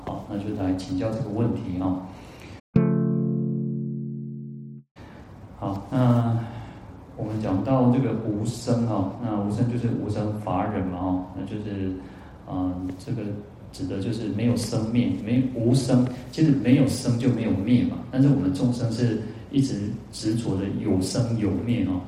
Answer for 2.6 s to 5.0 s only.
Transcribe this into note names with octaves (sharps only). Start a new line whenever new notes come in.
C#3 F3 A3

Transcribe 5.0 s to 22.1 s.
好，那我们讲到这个无生哈，那无生就是无生法忍嘛哦，那就是啊，这个指的就是没有生灭，没无生，其实没有生就没有灭嘛。但是我们众生是一直执着的有生有灭哦。